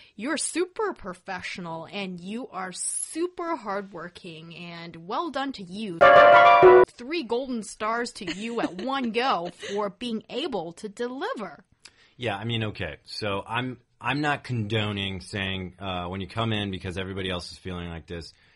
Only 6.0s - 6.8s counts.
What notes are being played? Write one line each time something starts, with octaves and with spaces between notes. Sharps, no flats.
C#5 D5 E5 F5
C5 D5 E5 F5 D6
F5 B5 C#6
D6
F#4 B4 E5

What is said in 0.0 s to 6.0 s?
you're super professional and you are super hardworking and well done to you.